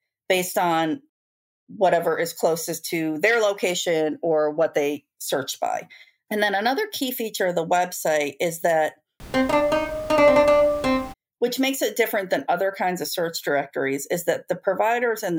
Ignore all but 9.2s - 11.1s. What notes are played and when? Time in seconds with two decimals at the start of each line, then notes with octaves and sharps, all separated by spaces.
9.34 C4
9.49 D#4
9.53 D4
9.72 D#4
10.10 D#4
10.18 D4
10.28 C4
10.36 D4
10.48 D4
10.84 C4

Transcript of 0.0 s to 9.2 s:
based on whatever is closest to their location or what they search by. And then another key feature of the website is that,